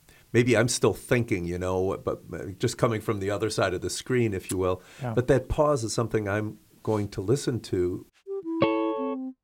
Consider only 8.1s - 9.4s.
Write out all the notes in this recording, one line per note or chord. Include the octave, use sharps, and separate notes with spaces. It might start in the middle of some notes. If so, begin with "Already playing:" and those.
G4
E4
A4 C#5
C4